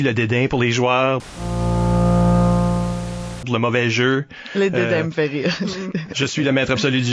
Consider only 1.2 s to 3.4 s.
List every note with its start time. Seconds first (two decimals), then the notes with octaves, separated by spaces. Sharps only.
1.38 A#1 F3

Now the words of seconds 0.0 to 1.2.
le dédain pour les joueurs,